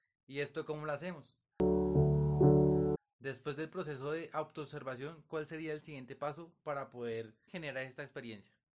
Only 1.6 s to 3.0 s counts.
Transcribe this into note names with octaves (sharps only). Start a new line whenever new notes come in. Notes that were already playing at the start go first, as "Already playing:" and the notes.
Already playing: D2 D3 F#3
D2
D3 F#3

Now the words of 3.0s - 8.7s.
Después del proceso de autoobservación, ¿cuál sería el siguiente paso para poder generar esta experiencia?